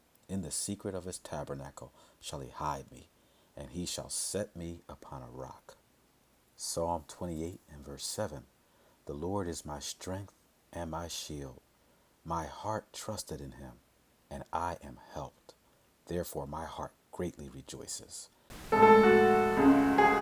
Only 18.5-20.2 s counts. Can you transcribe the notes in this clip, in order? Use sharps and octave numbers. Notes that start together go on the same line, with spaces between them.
A2 G#3 A4
A4
F#4
C#2 C#3 G#3
G#4